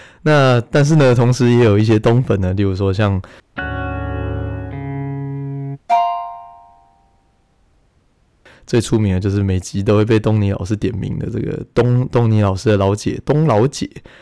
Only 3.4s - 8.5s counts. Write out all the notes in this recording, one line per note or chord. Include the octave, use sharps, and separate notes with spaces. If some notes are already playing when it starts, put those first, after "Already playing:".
D2 G#2 D3 C#4 F#4 F#6
C#3
F5 G5 A#5 C6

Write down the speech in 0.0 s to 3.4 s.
那但是呢，同时也有一些东粉呢，例如说像